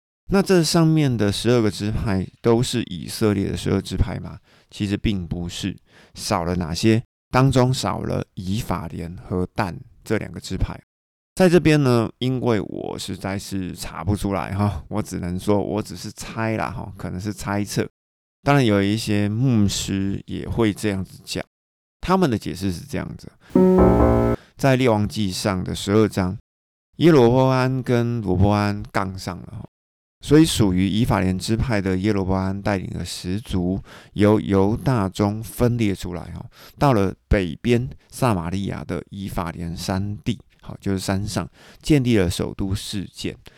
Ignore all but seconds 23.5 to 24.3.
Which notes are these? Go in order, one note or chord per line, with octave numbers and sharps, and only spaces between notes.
F#3
A#1
A#1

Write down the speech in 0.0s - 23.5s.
那这上面的十二个支派都是以色列的十二支派吗？其实并不是，少了哪些？当中少了以法莲和但这两个支派，在这边呢，因为我实在是查不出来哈，我只能说我只是猜啦哈，可能是猜测。当然有一些牧师也会这样子讲，他们的解释是这样子：